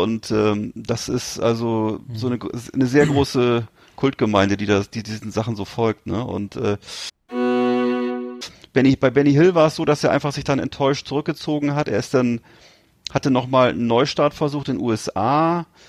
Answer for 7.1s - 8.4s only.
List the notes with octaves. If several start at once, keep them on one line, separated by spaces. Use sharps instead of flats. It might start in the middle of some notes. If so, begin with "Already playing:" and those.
B3 F#4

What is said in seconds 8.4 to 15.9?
Benny, bei Benny Hill war es so, dass er einfach sich dann enttäuscht zurückgezogen hat. Er ist dann hatte nochmal einen Neustart versucht in den USA,